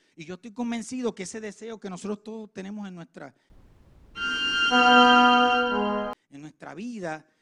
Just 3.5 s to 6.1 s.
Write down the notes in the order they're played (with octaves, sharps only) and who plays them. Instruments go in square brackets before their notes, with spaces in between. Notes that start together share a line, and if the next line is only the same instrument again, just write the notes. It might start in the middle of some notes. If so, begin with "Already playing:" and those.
[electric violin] F6 G6
[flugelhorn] B3
G#3